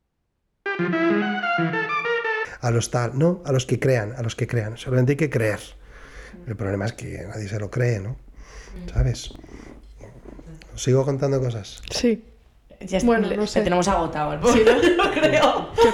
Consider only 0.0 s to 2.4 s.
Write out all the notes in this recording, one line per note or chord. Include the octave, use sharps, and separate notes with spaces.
G4
F3
E4
G#3
F#5
F5
E3
A4
D6
A#4
A4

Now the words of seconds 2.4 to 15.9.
a los tal, no, a los que crean, a los que crean, solamente hay que creer. El problema es que nadie se lo cree, ¿no? ¿Sabes? ¿Os sigo contando cosas? Sí. Ya Bueno, le- no sé. le tenemos agotado el pobre, yo creo.